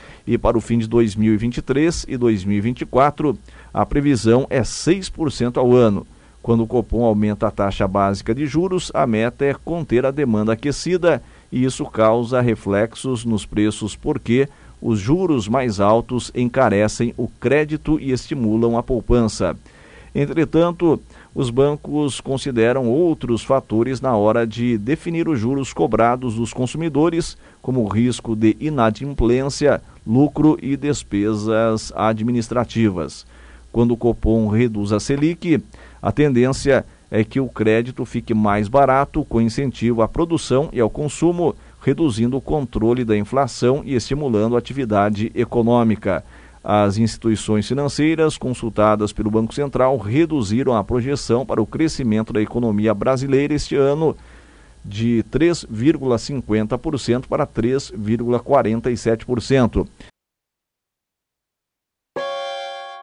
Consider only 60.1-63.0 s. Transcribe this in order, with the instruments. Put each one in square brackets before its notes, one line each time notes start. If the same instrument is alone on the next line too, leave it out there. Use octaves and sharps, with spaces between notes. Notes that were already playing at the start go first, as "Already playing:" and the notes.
[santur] C#5 [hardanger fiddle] F5 G5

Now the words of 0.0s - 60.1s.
E para o fim de 2023 e 2024, a previsão é 6% ao ano. Quando o Copom aumenta a taxa básica de juros, a meta é conter a demanda aquecida e isso causa reflexos nos preços porque os juros mais altos encarecem o crédito e estimulam a poupança. Entretanto, os bancos consideram outros fatores na hora de definir os juros cobrados dos consumidores, como o risco de inadimplência, lucro e despesas administrativas. Quando o Copom reduz a Selic, a tendência é que o crédito fique mais barato, com incentivo à produção e ao consumo, reduzindo o controle da inflação e estimulando a atividade econômica. As instituições financeiras consultadas pelo Banco Central reduziram a projeção para o crescimento da economia brasileira este ano de 3,50% para 3,47%.